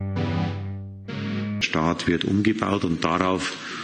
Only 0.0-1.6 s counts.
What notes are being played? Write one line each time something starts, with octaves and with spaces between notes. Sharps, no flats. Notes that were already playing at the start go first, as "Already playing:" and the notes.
Already playing: G2
E2 C#3 E3 G3 B3
G#2 C#3 F#3 A#3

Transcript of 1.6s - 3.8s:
Staat wird umgebaut. Und darauf